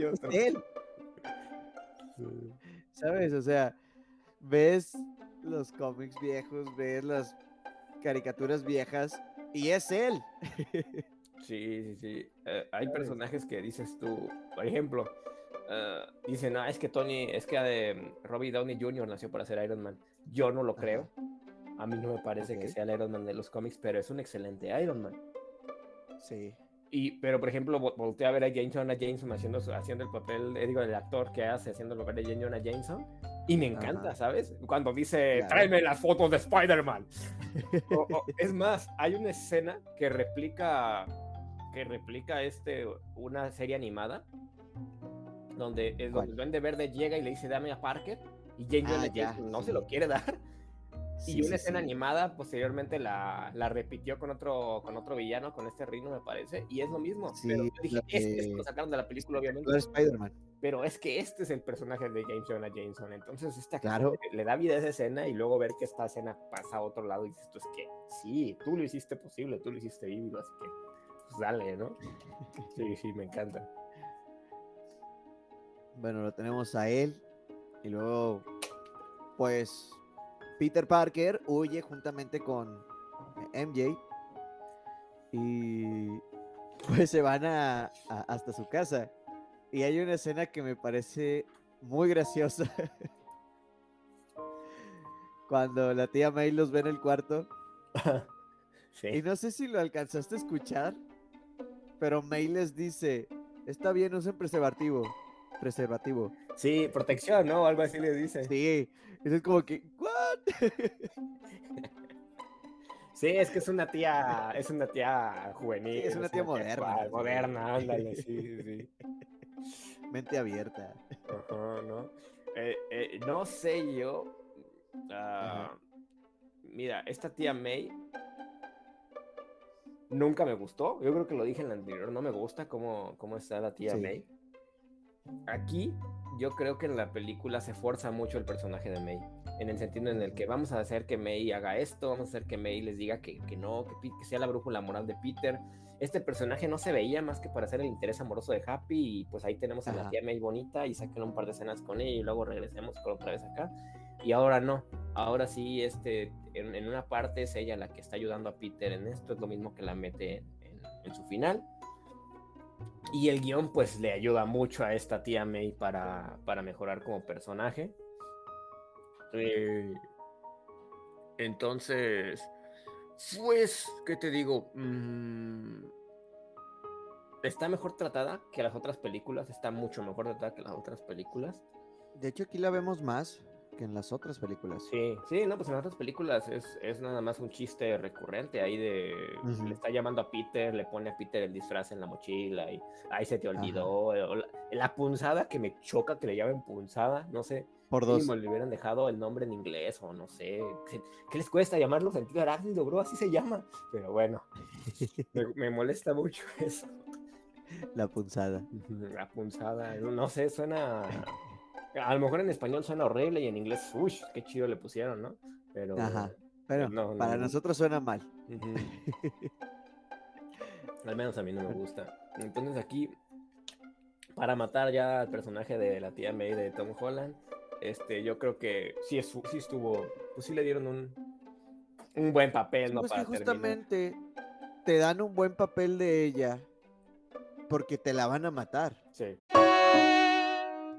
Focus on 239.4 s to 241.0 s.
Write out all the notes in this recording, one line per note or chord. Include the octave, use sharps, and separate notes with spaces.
E4 F#4 C#5 C#6
D#4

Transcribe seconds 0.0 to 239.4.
él. ¿Sabes? O sea, ves los cómics viejos, ves las caricaturas viejas y es él. Sí, sí, sí. Eh, hay personajes que dices tú, por ejemplo, uh, dicen, no, es que Tony, es que uh, Robbie Downey Jr. nació para ser Iron Man. Yo no lo creo. A mí no me parece que sea el Iron Man de los cómics, pero es un excelente Iron Man. Sí. Y, pero, por ejemplo, volteé a ver a James Jonah Jameson haciendo, haciendo el papel, eh, digo, el actor que hace haciendo el papel de Jameson. Y me encanta, ¿sabes? Cuando dice, tráeme las fotos de Spider-Man. es más, hay una escena que replica, que replica este, una serie animada, donde, es donde el Duende Verde llega y le dice, dame a Parker. Y James ah, no se lo quiere dar y una escena animada posteriormente la, la, repitió con otro, con otro villano, con este Rino, me parece, y es lo mismo. pero dije, este lo sacaron de la película, obviamente. Spider-Man. Pero es que este es el personaje de James Jonah Jameson. Entonces, esta claro. le da vida a esa escena y luego ver que esta escena pasa a otro lado y dices, tú es que sí, tú lo hiciste posible, tú lo hiciste vivo, así que pues dale, ¿no? Sí, sí, me encanta. Bueno, lo tenemos a él y luego, pues Peter Parker huye juntamente con MJ y pues se van a, hasta su casa. Y hay una escena que me parece muy graciosa. Cuando la tía May los ve en el cuarto. Y no sé si lo alcanzaste a escuchar, pero May les dice, está bien, usen preservativo. Preservativo. Sí, protección, ¿no? Algo así le dice. Sí, es como que, Sí, es que es una tía, es una tía juvenil. es una tía moderna. moderna, ándale, sí, sí. Mente abierta. ¿no? Eh, eh, no sé yo. Ah, mira, esta tía May nunca me gustó. Yo creo que lo dije en la anterior. No me gusta cómo, cómo está la tía May. Aquí yo creo que en la película se fuerza mucho el personaje de May, en el sentido en el que vamos a hacer que May haga esto, vamos a hacer que May les diga que, no, que, sea la brújula moral de Peter. Este personaje no se veía más que para hacer el interés amoroso de Happy y pues ahí tenemos a la tía May bonita y saquen un par de escenas con ella y luego regresemos con otra vez acá. Y ahora no, ahora sí, este, en, una parte es ella la que está ayudando a Peter en esto, es lo mismo que la mete en su final y el guion pues le ayuda mucho a esta tía May para, para mejorar como personaje. Eh, entonces, pues, ¿qué te digo? Mm, está mejor tratada que las otras películas, está mucho mejor tratada que las otras películas. De hecho, aquí la vemos más en las otras películas. Sí, sí, no, pues en las otras películas es, nada más un chiste recurrente ahí de le está llamando a Peter, le pone a Peter el disfraz en la mochila y ahí se te olvidó. La, punzada que me choca que le llamen punzada, no sé. Por dos. le hubieran dejado el nombre en inglés o no sé. ¿Qué les cuesta llamarlo sentido arácnido, bro? Así se llama. Pero bueno, me, molesta mucho eso. La punzada. La punzada, no sé, suena a lo mejor en español suena horrible y en inglés, uy, qué chido le pusieron, ¿no? Pero, pero para nosotros suena mal. Al menos a mí no me gusta. Entonces aquí, para matar ya al personaje de la tía May de Tom Holland, este, yo creo que sí, sí estuvo, pues sí le dieron un, un buen papel, ¿no? Pues justamente te dan un buen papel de ella porque te la van a matar, Sí.